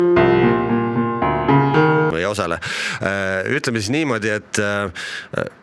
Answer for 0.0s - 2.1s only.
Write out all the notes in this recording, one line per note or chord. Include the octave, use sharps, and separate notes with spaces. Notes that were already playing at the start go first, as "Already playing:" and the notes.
Already playing: F3
C2
A#2
A#2
A#2
D2
C#3
D#3